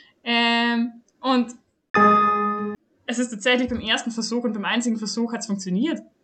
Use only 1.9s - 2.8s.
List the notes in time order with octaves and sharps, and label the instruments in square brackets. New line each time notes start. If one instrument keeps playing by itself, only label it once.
[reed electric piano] G#3 G#4 D#6 A6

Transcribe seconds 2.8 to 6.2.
es ist tatsächlich beim ersten Versuch und beim einzigen Versuch hat es funktioniert.